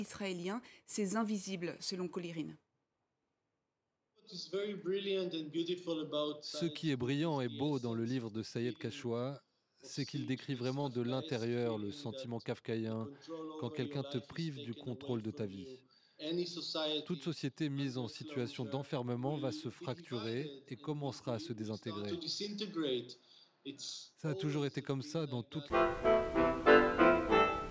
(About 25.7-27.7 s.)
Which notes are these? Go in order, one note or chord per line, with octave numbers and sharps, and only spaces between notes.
F3 A3 E4 G4 B4
E2 B2 A3 E4
E2 C3 E3
D3 G3 B3 F4 A4
A2 F3 B3 E4
A2 E3 G3 D4 A4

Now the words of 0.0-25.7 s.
israéliens, ces invisibles, selon Kolirin. Ce qui est brillant et beau dans le livre de Sayed Kachwa, c'est qu'il décrit vraiment de l'intérieur le sentiment kafkaïen quand quelqu'un te prive du contrôle de ta vie. Toute société mise en situation d'enfermement va se fracturer et commencera à se désintégrer. Ça a toujours été comme ça dans toutes